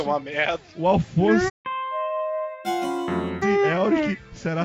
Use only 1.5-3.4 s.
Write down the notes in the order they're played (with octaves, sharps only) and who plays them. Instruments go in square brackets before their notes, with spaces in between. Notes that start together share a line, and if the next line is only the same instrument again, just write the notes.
[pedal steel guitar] C5
[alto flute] D#5
[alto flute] F4 [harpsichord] F5 F#5 G#5
[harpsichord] C#4 B5
[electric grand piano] F2 F#3 A3